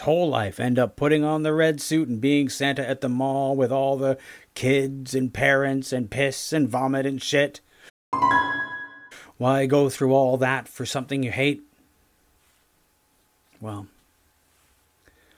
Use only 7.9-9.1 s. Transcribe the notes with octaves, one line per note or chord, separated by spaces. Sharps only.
C6
B5
G#6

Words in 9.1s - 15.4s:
Why go through all that for something you hate? Well,